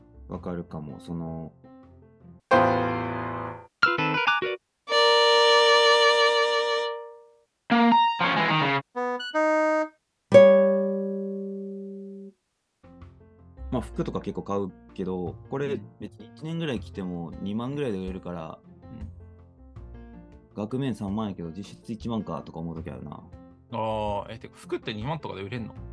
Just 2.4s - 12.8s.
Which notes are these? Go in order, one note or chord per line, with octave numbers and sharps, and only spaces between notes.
A1 E2 B3 F4 C5 G5
F4 B4 E6 F6
D#3 C4 A4 B4
A#4 B4
G#5 A#5 D6 F#6
F#4 A#4 B4 D5
A#4 D5
A#3
A#5
F3 C#4
E3 G#3
D#3
C#3
B3
F#6
D#4
G3 C#5